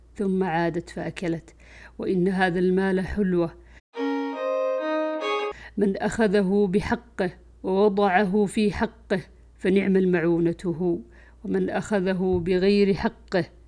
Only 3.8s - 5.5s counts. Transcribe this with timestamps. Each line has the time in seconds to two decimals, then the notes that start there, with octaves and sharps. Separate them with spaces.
3.94 C#4 A#4
4.35 C5 D#5
4.80 D#4
5.20 G#4 C#5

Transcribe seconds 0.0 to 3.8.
ثم عادت فأكلت. وإن هذا المال حلوة.